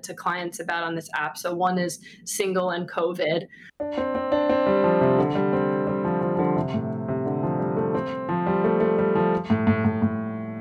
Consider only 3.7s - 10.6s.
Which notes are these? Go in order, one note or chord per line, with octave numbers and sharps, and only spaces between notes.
D4
C4
C4
D4
C4
G3
F3
C3
D3
G3
C4
G3
F3
F3
F3
D3
C3
A2
C3
D3
F3
G3
A3
C4
F3
G3
A3
A3
G3
F3
A2
A2
A2
A2